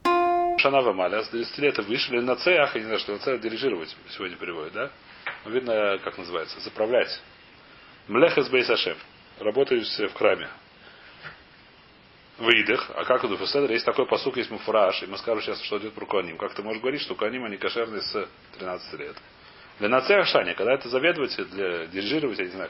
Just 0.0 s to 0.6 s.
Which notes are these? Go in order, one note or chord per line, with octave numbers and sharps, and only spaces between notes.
F4